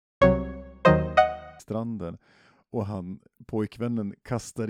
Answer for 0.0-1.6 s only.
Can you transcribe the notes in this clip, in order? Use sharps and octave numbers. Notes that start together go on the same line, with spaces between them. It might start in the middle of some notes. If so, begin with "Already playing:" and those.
C2 C3 F#3 C#5
D#2 D#3 F#3 C5 D#5
D#5 F#5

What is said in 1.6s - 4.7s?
stranden. Och han, pojkvännen, kastar